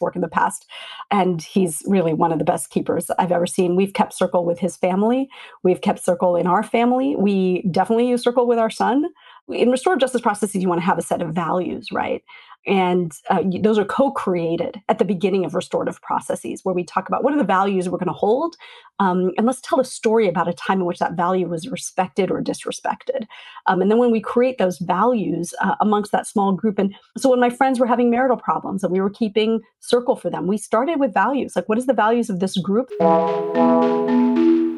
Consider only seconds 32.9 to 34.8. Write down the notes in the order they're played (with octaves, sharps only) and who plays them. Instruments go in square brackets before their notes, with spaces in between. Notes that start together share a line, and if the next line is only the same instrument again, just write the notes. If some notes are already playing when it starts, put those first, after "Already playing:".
Already playing: [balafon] G#4
[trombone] E3 [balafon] F#3
[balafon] G#4
[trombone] E3 [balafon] B3
[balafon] G#4
B3
E4